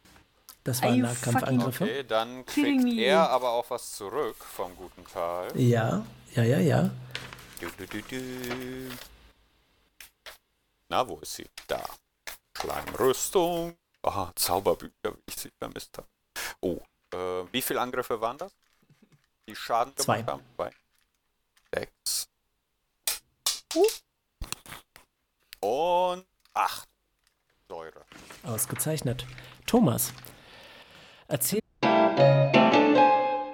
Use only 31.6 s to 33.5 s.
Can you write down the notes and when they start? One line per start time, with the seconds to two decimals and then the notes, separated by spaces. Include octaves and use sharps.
31.83 G3 A3 A#3 E4
32.17 C#3 D#5
32.54 E3 G3 A3 C4
32.72 C#4 D4 A4
32.95 C5 G#5